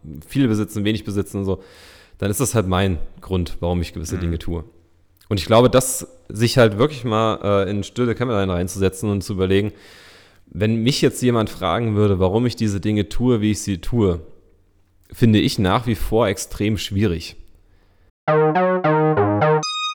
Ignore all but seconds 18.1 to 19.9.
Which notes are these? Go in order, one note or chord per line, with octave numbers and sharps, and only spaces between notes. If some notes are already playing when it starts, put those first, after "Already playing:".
D#3
F#3
D#3
G#2
D#3
D#6